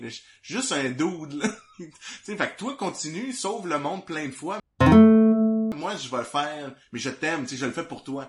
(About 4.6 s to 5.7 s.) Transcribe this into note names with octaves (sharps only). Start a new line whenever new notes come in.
C3
D#3
A3